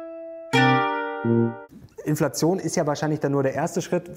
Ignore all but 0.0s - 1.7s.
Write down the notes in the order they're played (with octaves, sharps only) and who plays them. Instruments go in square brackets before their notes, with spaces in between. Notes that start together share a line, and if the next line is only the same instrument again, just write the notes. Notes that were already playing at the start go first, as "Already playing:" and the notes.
Already playing: [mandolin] E4 E5
[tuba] C3 [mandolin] D4 G4 A#4
[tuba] A#2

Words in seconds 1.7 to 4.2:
Inflation ist ja wahrscheinlich dann nur der erste Schritt.